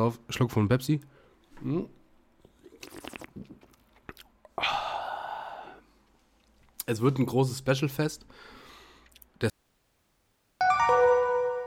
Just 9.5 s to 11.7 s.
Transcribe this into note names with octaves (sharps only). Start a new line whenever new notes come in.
F#5
D6
A#5
B4